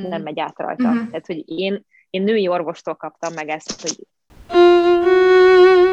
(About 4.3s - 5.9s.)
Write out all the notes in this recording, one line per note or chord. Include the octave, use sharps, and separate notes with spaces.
F4
F#4